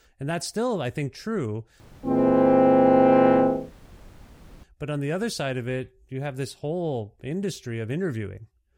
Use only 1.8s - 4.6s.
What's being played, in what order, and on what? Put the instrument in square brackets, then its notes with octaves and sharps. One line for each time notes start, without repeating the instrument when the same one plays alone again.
[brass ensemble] A#2 E3 G#3 C4